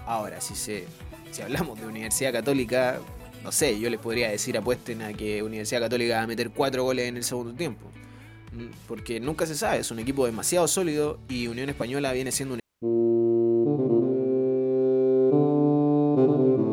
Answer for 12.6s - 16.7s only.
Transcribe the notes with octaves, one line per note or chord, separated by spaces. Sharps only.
A#2
D3
C3
A#2
C3
D3
C3
D3
C3
A2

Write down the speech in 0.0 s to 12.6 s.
Ahora, si, se, si hablamos de Universidad Católica, no sé, yo les podría decir apuesten a que Universidad Católica va a meter 4 goles en el segundo tiempo. Porque nunca se sabe, es un equipo demasiado sólido y Unión Española viene siendo un